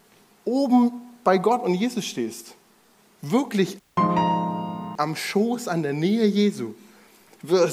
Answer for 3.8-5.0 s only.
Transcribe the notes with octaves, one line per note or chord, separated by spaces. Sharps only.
F3 G#3 D#4 C6
A#5